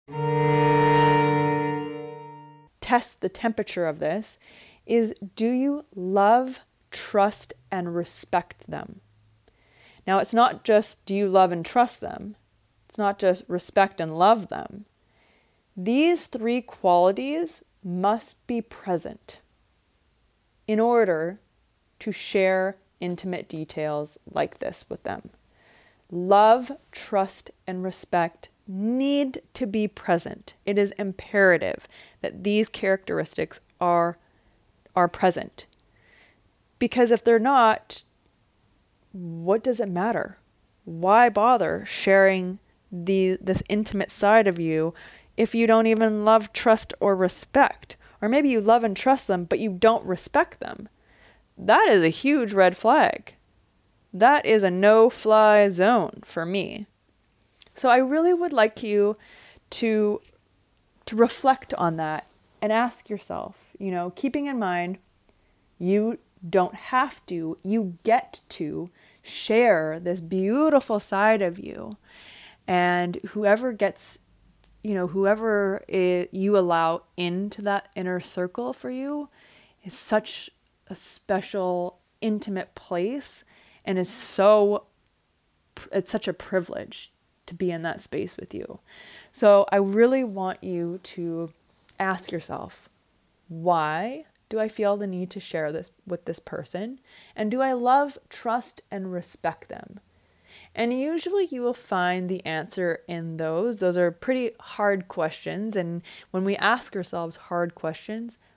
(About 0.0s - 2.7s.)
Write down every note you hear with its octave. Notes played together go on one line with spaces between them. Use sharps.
D3 A#4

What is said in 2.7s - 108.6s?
test the temperature of this is do you love, trust, and respect them? Now, it's not just do you love and trust them, it's not just respect and love them. These three qualities must be present in order to share intimate details like this with them. Love, trust, and respect need to be present. It is imperative that these characteristics are, are present. Because if they're not, what does it matter? Why bother sharing the this intimate side of you if you don't even love, trust, or respect? Or maybe you love and trust them, but you don't respect them. That is a huge red flag. That is a no fly zone for me. So I really would like you to to reflect on that and ask yourself, you know, keeping in mind you don't have to, you get to share this beautiful side of you. And whoever gets, you know, whoever it, you allow into that inner circle for you is such a special, intimate place and is so, it's such a privilege to be in that space with you. So I really want you to ask yourself, why do I feel the need to share this with this person? And do I love, trust, and respect them? And usually you will find the answer in those. Those are pretty hard questions. And when we ask ourselves hard questions,